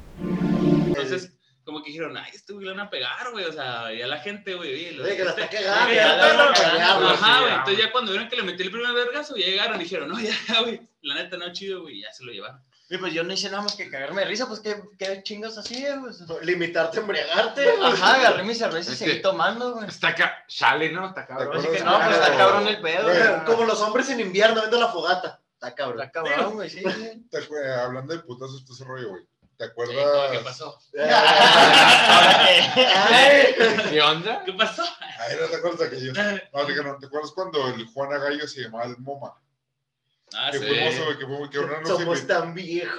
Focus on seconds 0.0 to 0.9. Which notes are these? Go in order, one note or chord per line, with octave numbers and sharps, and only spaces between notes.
D#3 F3 F#3 A3 D4 F4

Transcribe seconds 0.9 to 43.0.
Entonces, como que dijeron, ay, este güey le van a pegar, güey. O sea, ya la gente, güey. oye, los- Oye, que la está este- cagando, ¿no? Ajá, güey. Entonces, ya cuando vieron que le metí el primer vergazo, ya llegaron, dijeron, no, ya, güey. La neta, no, chido, güey. Ya se lo llevaron. Y pues yo no hice nada más que cagarme de risa, pues qué, qué chingas hacía, güey. Limitarte a embriagarte. Ajá, agarré mi cerveza y seguí tomando, güey. Está acá, chale, ¿no? Está cabrón. ¿Te Así que no, pues está cabrón el pedo, Güey. Como los hombres en invierno viendo la fogata. Está cabrón. Está cabrón, güey, sí. Te hablando de putazos, todo ese rollo, güey. ¿Te Eh, ¿cómo acuerdas? ¿Qué pasó? ¿Qué onda? ¿Qué pasó? Ay, no te acuerdas de aquello. No, no, ¿te acuerdas cuando el Juan Agallo se llamaba el MoMA? Ah, que sí. fuimos, güey, que fuimos, que nos Somos tan viejos.